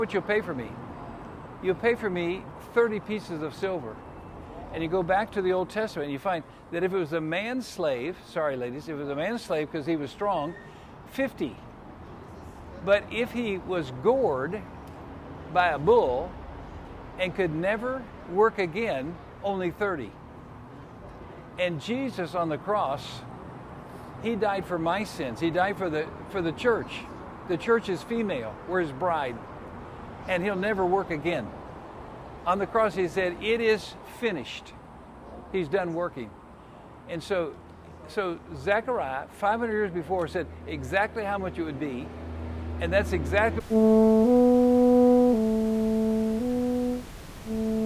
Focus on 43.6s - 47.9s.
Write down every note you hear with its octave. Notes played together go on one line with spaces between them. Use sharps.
A3
B3
A3
B3
A3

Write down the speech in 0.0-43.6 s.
what you'll pay for me. You'll pay for me 30 pieces of silver. And you go back to the Old Testament and you find that if it was a man's slave, sorry ladies, if it was a man's slave because he was strong, 50. But if he was gored by a bull and could never work again, only 30. And Jesus on the cross, he died for my sins. He died for the for the church. The church is female. We're his bride. And he'll never work again. On the cross he said, "It is finished." He's done working. And so so Zechariah 500 years before said exactly how much it would be. And that's exactly